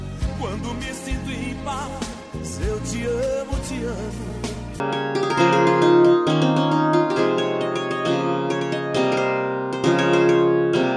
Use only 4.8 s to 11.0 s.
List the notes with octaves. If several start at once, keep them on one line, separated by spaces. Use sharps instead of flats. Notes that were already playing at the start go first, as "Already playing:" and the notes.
Already playing: C#3 G3 A#3
C#5
G4
G#4
A#4
C#3 F3 A#3 C5
G#4
F4
D#4
D#4
D#3 A#3 C#4
C4
C#4
D#4
F4
G4
C3 F3 G#3 G#4
C#5
D#5
C#5
D#5
C#3 F3 A#3 D#5
C#5
C#5
D#5
C3 G3 A#3 D#5
A#4
C5
C5
C#3 F3 G#3 A#4
C#5
C5
C#5
C3 G3 A#3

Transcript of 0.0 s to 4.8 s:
Quando me sinto em paz, eu te amo, te amo.